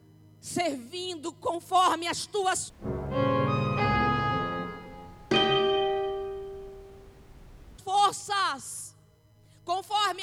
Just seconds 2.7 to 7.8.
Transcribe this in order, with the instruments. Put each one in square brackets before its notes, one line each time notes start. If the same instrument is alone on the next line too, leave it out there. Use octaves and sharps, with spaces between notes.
[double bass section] C#2 F#2
[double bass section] G2 A#2 C#3 [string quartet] C#4 C5
[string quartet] D#6
[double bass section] C#2 A2 B3 [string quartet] G#4
[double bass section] F2
[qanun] G4 D#5 G5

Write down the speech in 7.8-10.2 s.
forças, conforme